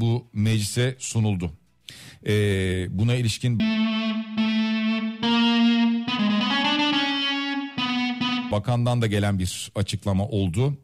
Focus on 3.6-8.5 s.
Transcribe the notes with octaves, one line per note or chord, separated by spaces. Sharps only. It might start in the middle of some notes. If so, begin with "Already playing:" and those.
Already playing: A3
A3
A#3
B3
G#3
G#3
B3
C#4
D4
D4
C#4
B3
B3